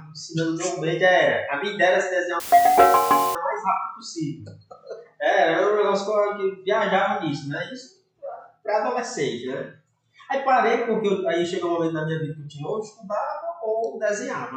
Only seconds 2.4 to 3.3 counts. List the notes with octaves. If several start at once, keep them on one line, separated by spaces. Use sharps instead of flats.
F5
F#5
F#4 A#4 C#5 F5 G#5
G#5 C6
G#5 C6